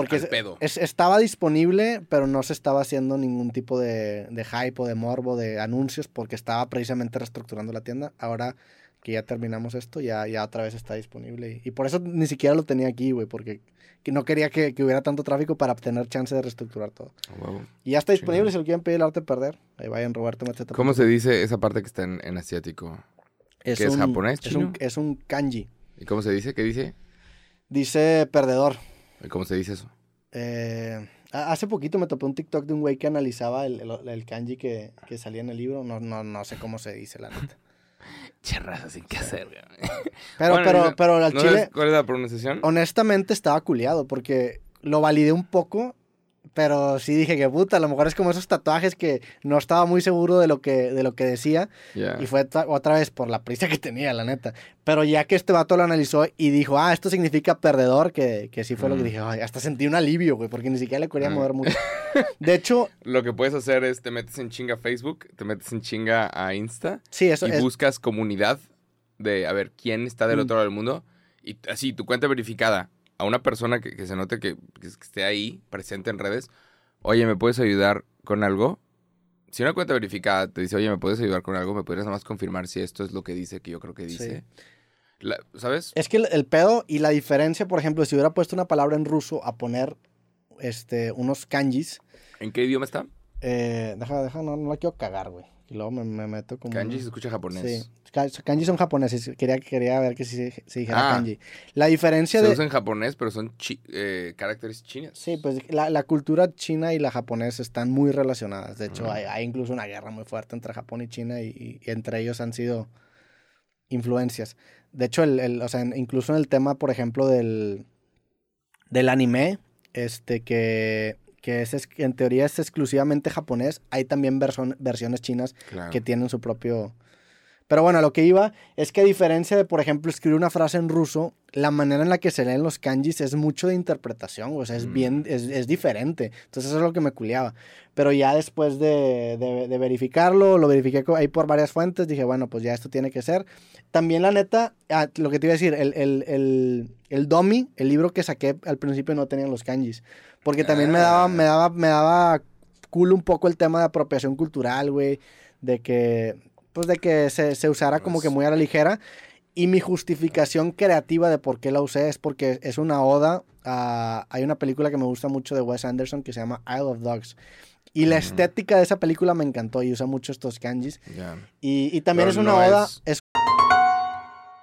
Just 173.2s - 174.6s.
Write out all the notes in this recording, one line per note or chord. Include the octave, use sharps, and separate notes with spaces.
A#5
C6
C#6
F#5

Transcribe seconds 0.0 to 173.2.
Porque al pedo. es- estaba disponible, pero no se estaba haciendo ningún tipo de, de hype o de morbo, de anuncios, porque estaba precisamente reestructurando la tienda. Ahora que ya terminamos esto, ya, ya otra vez está disponible. Y, y por eso ni siquiera lo tenía aquí, güey, porque que no quería que, que hubiera tanto tráfico para tener chance de reestructurar todo. Y ya está disponible, si lo quieren pedir el arte de perder. Ahí vayan, Roberto, métete. ¿Cómo se dice esa parte que está en, en asiático? es ¿Qué es japonés, Es chino? un, es un kanji. ¿Y cómo se dice? ¿Qué dice? Dice perdedor. ¿Y ¿Cómo se dice eso? Eh, ha- hace poquito me topé un TikTok de un güey que analizaba el, el- el kanji que, que salía en el libro. No, no, no sé cómo se dice, la neta. Cherraza sin qué hacer, güey. Pero, Bueno, pero, no- pero al ¿no chile, ¿Cuál es la pronunciación? honestamente estaba culiado porque lo validé un poco. Pero sí dije que puta, a lo mejor es como esos tatuajes que no estaba muy seguro de lo que, de lo que decía. Y fue otra vez por la prisa que tenía, la neta. Pero ya que este vato lo analizó y dijo, ah, esto significa perdedor, que, que sí fue lo que Mm. dije, ay, hasta sentí un alivio, güey, porque ni siquiera le quería Mm. mover mucho. De hecho, Lo que puedes hacer es te metes en chinga a Facebook, te metes en chinga a Insta sí, eso y es. buscas comunidad de a ver quién está del Mm. otro lado del mundo y así tu cuenta verificada a una persona que, que se note que, que esté ahí presente en redes. Oye, ¿me puedes ayudar con algo? Si una cuenta verificada te dice, oye, ¿me puedes ayudar con algo? ¿Me podrías nada más confirmar si esto es lo que dice, que yo creo que dice? La- ¿Sabes? Es que el, el pedo y la diferencia, por ejemplo, si hubiera puesto una palabra en ruso a poner este, unos kanjis, ¿En qué idioma está? eh, deja, deja, no, no la quiero cagar, güey. Y luego me, me meto como... Kanji se escucha japonés. Sí, Ka- kanji son japoneses, quería, quería ver que si se, se dijera Ah. kanji. La diferencia Se de... usa en japonés, pero son chi- eh, caracteres chinos. Sí, pues la, la cultura china y la japonesa están muy relacionadas. De hecho, hay, hay incluso una guerra muy fuerte entre Japón y China y, y entre ellos han sido influencias. De hecho, el, el- o sea, incluso en el tema, por ejemplo, del, del anime, este que, que es, en teoría es exclusivamente japonés, hay también versiones chinas Claro. que tienen su propio... Pero bueno, lo que iba es que a diferencia de, por ejemplo, escribir una frase en ruso, la manera en la que se leen los kanjis es mucho de interpretación, o sea, es Mm. bien, es, es diferente. Entonces eso es lo que me culiaba. Pero ya después de, de- de verificarlo, lo verifiqué ahí por varias fuentes, dije, bueno, pues ya esto tiene que ser. También la neta, ah, lo que te iba a decir, el, el, el, el Domi, el libro que saqué al principio no tenían los kanjis. Porque también me daba, Ah. me daba, me daba culo un poco el tema de apropiación cultural, güey. De que, pues de que se, se usara como que muy a la ligera. Y mi justificación creativa de por qué la usé es porque es una oda a... Hay una película que me gusta mucho de Wes Anderson que se llama Isle of Dogs. Y la estética de esa película me encantó y usa mucho estos kanjis. Y, y también Pero es una no oda, es- es...